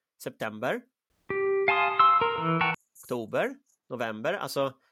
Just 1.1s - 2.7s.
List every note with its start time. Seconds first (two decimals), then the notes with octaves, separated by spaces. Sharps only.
1.30 G4
1.68 F5 G#5 A5 C6 D#6
1.99 C6 E6
2.21 A#4
2.38 E3
2.61 F#5 G5 A5 A#5 C#6